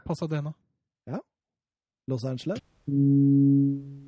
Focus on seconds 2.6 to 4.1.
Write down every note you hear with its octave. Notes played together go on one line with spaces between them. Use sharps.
C#3